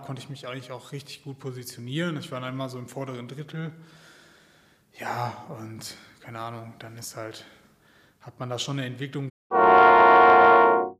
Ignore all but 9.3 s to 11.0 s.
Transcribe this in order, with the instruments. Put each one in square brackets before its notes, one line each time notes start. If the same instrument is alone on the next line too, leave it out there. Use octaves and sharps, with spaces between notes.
[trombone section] B1 F#2 A2 F4 F#4 A#4